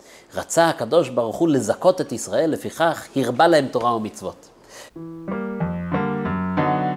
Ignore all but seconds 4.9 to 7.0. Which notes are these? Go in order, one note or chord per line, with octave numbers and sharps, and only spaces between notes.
E3
G3 A#3
F2
D3 G3 A#3
F#2
D3 F#3 B3 D#4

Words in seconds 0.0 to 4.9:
רצה הקדוש ברוך הוא לזכות את ישראל, לפיכך הרבה להם תורה ומצוות.